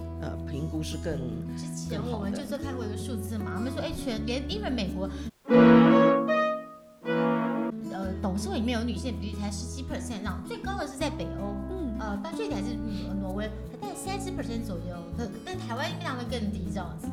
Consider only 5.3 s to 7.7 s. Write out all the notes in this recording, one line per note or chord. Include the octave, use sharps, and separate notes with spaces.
E3 A#3 C#4 B4
C#5
D#5
E3 A#3 C#4 B4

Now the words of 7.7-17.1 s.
呃董事会里面有女性比例才十七 percent 这样，最高的是在北欧，嗯，呃，但最低还是 挪威，大概三十 percent 左右，但但台湾非常的更低这样子。